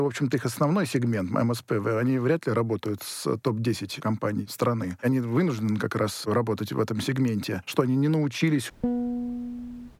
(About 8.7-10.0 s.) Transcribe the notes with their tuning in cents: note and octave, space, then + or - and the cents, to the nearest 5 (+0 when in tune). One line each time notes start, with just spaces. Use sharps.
B3 -30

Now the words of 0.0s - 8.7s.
в общем-то, их основной сегмент, МСП. Они вряд ли работают с топ-10 компаний страны. Они вынуждены как раз работать в этом сегменте, что они не научились,